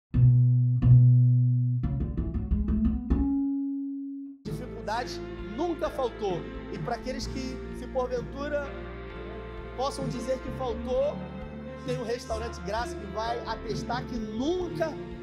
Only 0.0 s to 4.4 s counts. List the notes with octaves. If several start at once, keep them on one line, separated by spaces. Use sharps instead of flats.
B2
B2
C#3
D3
E3
F#3
G#3
A3
B3
C#4